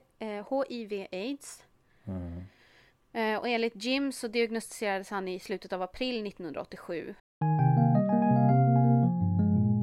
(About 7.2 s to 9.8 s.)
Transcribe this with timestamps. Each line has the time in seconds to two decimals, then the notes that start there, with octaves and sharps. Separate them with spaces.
7.41 D#3 G#5
7.59 C3 G5
7.77 A#3 F5
7.94 G3 D#5
8.09 A#3 G#5
8.22 G#5
8.31 C3
8.36 F5
8.49 C3 F5
8.67 A#3
8.76 G#5
8.84 A#3
9.03 F3
9.21 G2
9.39 G#3
9.56 A#2